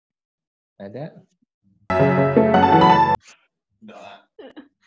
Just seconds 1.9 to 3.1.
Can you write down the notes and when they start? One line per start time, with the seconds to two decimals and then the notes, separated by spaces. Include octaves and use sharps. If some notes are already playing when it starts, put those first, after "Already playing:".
Already playing: F#2 E5
1.99 C#3
2.17 C#3
2.36 A3
2.54 F#2 F#5
2.63 A5
2.72 E3 F#5
2.81 B5
2.90 A5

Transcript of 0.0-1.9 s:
Ada?